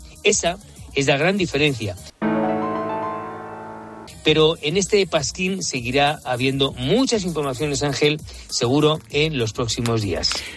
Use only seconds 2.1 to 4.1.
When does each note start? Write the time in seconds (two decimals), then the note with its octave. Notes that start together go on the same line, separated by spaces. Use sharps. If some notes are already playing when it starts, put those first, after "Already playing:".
2.22 A1 A2 E3 A3 D#4
2.35 C#5
2.43 F#5
2.48 E5
2.62 C6
2.75 C6
2.89 A5
3.02 C6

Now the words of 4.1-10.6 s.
Pero en este pasquín seguirá habiendo muchas informaciones, Ángel, seguro, en los próximos días.